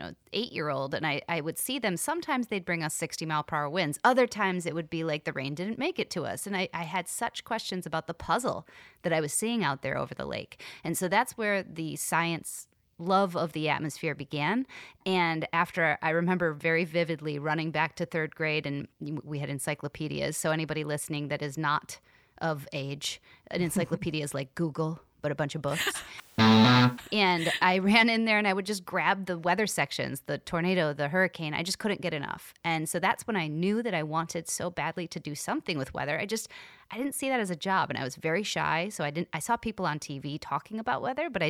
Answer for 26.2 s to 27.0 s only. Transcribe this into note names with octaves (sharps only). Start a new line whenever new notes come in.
A2
B2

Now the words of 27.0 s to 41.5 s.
and I ran in there and I would just grab the weather sections, the tornado, the hurricane. I just couldn't get enough. And so that's when I knew that I wanted so badly to do something with weather. I just I didn't see that as a job and I was very shy, so I didn't I saw people on TV talking about weather, but I